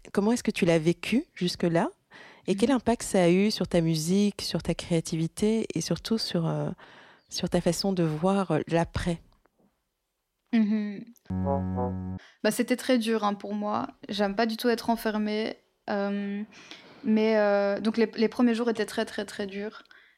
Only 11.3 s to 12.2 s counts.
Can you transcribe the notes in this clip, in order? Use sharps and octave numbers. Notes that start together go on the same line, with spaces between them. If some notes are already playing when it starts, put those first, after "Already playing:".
Already playing: F#2
C#3
B2